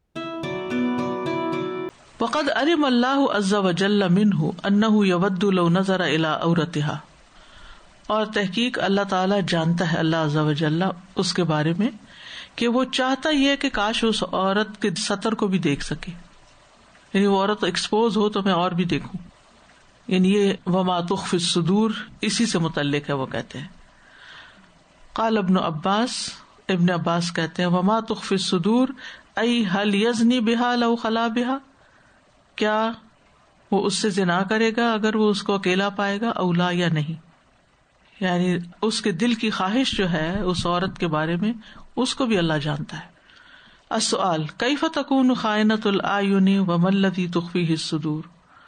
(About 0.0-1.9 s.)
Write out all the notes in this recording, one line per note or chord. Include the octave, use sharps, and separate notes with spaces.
E4 E5
F#3 D5
B3 D5
F#3 D5
E4 D5
F#3 D5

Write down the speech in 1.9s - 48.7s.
وقد ارم اللہ عز وجل منہ انه يود لو نظر الى عورتها اور تحقیق اللہ تعالی جانتا ہے اللہ عز وجل اس کے بارے میں کہ وہ چاہتا یہ کہ کاش اس عورت کے سطر کو بھی دیکھ سکے۔ یعنی وہ عورت ایکسپوز ہو تو میں اور بھی دیکھوں۔ یعنی یہ وما تخف الصدور، اسی سے متعلق ہے وہ کہتے ہیں۔ قال ابن عباس ابن عباس کہتے ہیں، وما تخف الصدور ائی حل یزنی بحا لو خلا بحا کیا وہ اس سے ذنا کرے گا اگر وہ اس کو اکیلا پائے گا اولا یا نہیں؟ یعنی اس کے دل کی خواہش جو ہے اس عورت کے بارے میں، اس کو بھی اللہ جانتا ہے۔ اصل کئی فتقون خائنت العینی و ملتی تخفی صدور